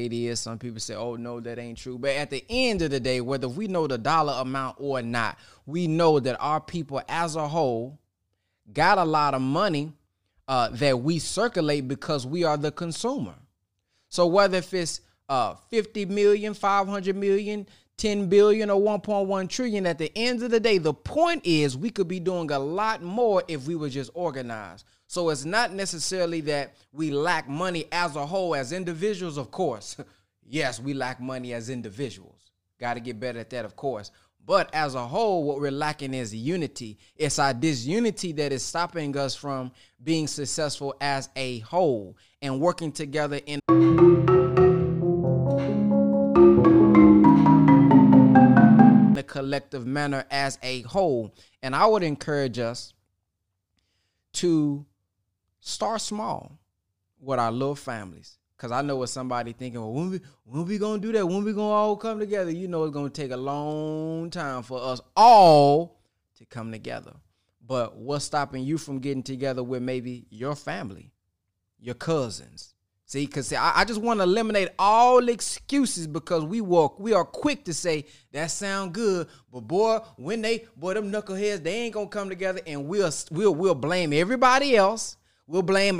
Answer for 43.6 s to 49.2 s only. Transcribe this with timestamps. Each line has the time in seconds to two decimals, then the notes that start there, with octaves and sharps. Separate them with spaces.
43.68 C3 E4
43.90 E2
43.98 F4
44.13 C3
44.28 F#4
44.35 C3
44.57 E2 F#4
44.80 E2
45.01 F3
45.24 C3
45.46 C#4
45.68 G#3
45.91 C#4
46.13 C#4
46.36 C#2 F4
46.57 B2
46.65 E4
46.80 G#3
46.95 D#4
47.02 C#2
47.23 D#3 C#4
47.46 D#3 C#4
47.68 C3 C#4
47.90 G#3 C4
48.13 C3 C4
48.35 C3 B3
48.57 D#3 A3
48.79 G#3 B3